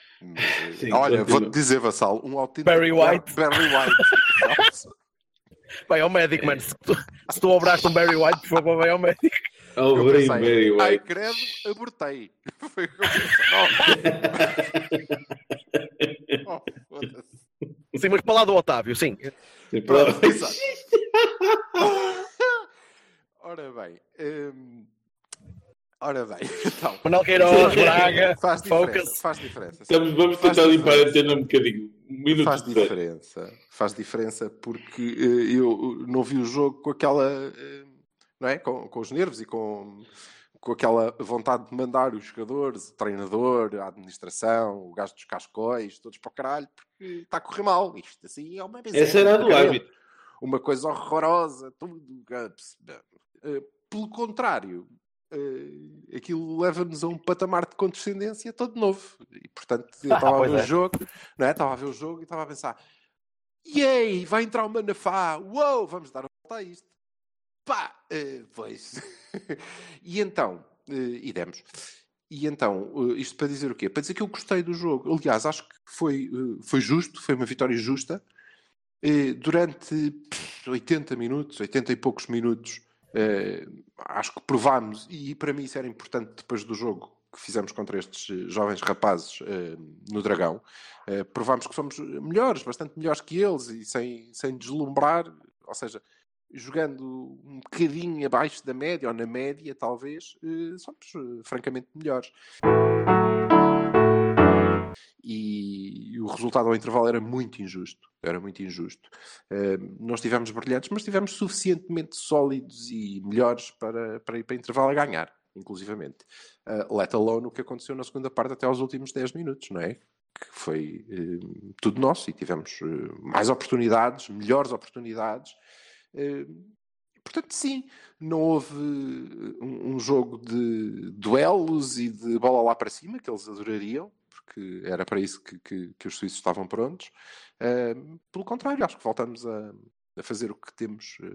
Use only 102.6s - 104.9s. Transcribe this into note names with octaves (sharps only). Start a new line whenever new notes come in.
A2 E3 A3 F#4
A2 F#3 A3 F#4
D3 F#3 A3 E4
A2 A3 F#4
F#2 E3 A3 D4 F#4